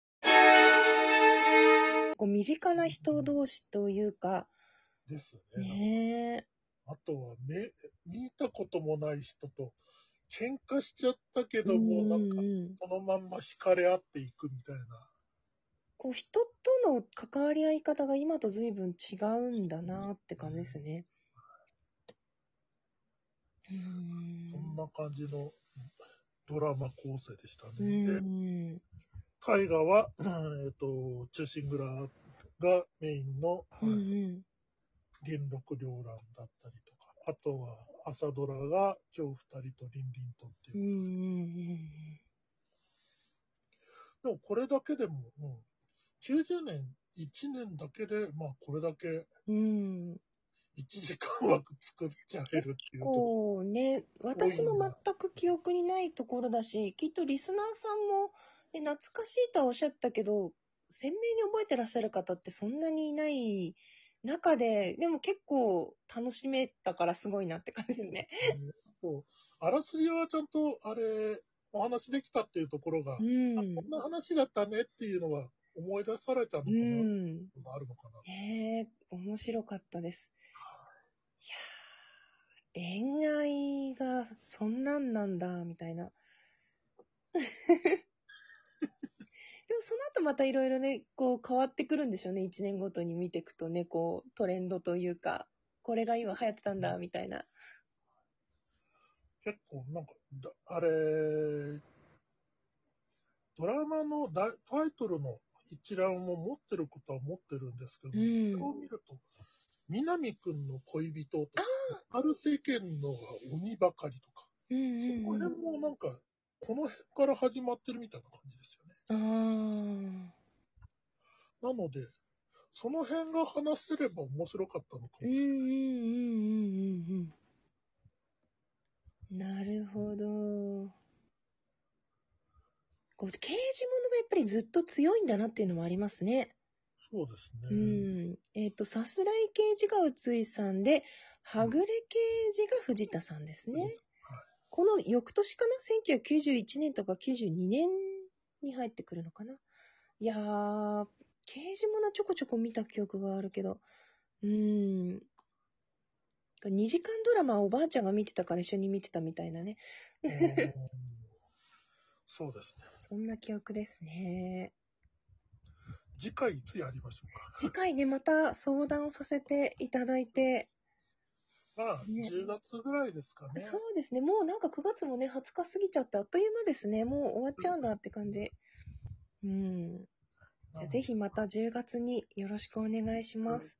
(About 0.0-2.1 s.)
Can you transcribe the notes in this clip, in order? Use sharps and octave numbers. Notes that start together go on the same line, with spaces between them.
D#4 F#4 A4 G#6
F#6
D#4 A4
A5
A4
D#4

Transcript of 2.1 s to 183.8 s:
こう、身近な人同士というか、ですね。ねえ。あとは、め、見たこともない人と喧嘩しちゃったけども、なんかう、んそのまんま惹かれ合っていくみたいな。こう、人との関わり合い方が今と随分違うんだなって感じですね。うーん。そんな感じのドラマ構成でしたうね。絵画は、えっ、と、忠臣蔵がメインの、うんうん。元禄両乱だったりとか、あとは朝ドラが今日二人とリンリンとっていうう。んうんでもこれだけでも、うん、90年、1年だけで、まあこれだけうん。うん。1時間枠作っちゃえるっていうと。こうね、私も全く記憶にないところだし、きっとリスナーさんも、ね、懐かしいとはおっしゃったけど、鮮明に覚えてらっしゃる方ってそんなにいない中で、でも結構楽しめたからすごいなって感じですね。そうあらすじはちゃんと、あれ、お話できたっていうところが、うあんこん。な話だったねっていうのは思い出されたのかうな、ん。があるのかな。ねえ、面白かったです。いやー、恋愛がそんなんなんだ、みたいな。でもその後またいろいろね、こう変わってくるんでしょうね。一年ごとに見ていくとね、こうトレンドというか、これが今流行ってたんだ、みたいな。結構なんか、だあれ、ドラマのだタイトルの一覧を持ってることは持ってるんですけど、うんそれを見ると、南くんの恋人とか、ある世間のが鬼ばかりとか、うんうんうん。辺もなんかこの辺から始まってるみたいな感じですよね。あー。なので、その辺が話せれば面白かったのかうんうんもしれない。うんうんうんうん。なるほど。こう刑事物がやっぱりずっと強いんだなっていうのもありますね。そうですね。うん。えっ、と、さすらい刑事が宇津井さんで、はぐれ刑事が藤田さんですね。はいこの翌年かな ?1991 年とか92年 に入ってくるのかな？いやー、刑事物ちょこちょこ見た記憶があるけど、うーん。2時間ドラマおばあちゃんが見てたから一緒に見てたみたいなね。う んそうですね。そんな記憶ですね。次回いつやりましょうか？次回ね、また相談させていただいて、まあ、ね10月ぐらいですかね。そうですね。もうなんか9月もね、20日過ぎちゃってあっという間ですね。もう終わっちゃうんだって感じ。うん。じゃあぜひまた10月によろしくお願いします。